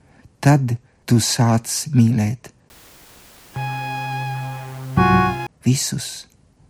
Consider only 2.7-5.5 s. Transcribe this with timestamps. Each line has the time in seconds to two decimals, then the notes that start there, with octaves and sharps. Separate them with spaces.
3.56 C3 G#5
4.97 C2 G#2 F#3 F4 F#4 G#5